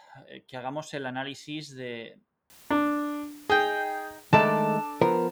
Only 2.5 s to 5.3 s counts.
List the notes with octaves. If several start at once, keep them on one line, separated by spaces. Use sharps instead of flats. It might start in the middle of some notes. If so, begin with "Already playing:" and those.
D4
D#4 G#4 G5
D#3 G#3 A3 D4 A4 D5 A5
F3 B3 A#4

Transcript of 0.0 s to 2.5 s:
que hagamos el análisis de,